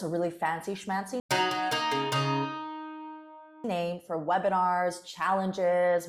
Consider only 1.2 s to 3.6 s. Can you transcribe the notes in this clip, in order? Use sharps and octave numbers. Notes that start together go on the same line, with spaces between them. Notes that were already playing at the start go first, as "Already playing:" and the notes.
F#3 D#4
F#3
A#3 D#4
C#3
C#3 D#4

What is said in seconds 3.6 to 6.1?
name for webinars, challenges,